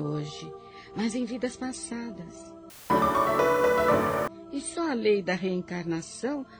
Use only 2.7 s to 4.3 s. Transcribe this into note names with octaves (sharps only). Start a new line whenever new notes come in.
D2 C#3 F#3 A3 D4 B5
D6
C#6
E5
B4
B4
E5
G#1 F#2 D3 A3 D5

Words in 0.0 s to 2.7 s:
hoje, mas em vidas passadas